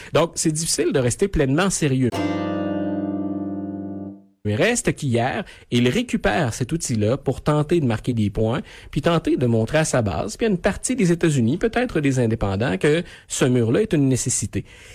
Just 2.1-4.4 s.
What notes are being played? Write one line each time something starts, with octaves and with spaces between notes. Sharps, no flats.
G2 F3 C4 D4 D#4